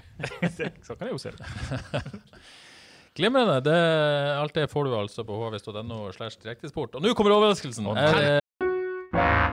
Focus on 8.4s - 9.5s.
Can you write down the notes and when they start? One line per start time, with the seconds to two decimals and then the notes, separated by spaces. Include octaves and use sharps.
8.61 F#4
9.13 A1 D#2 G#2 C#5 F5